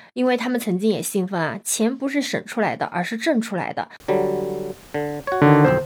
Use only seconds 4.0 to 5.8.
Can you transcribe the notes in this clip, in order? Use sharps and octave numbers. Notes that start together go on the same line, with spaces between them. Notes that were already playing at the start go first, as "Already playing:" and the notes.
D3 F#3 G3
D3
F#4 C#5
D3 D#3
B1 F2 C4 C5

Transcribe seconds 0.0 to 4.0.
因为他们曾经也兴奋啊，钱不是省出来的，而是挣出来的。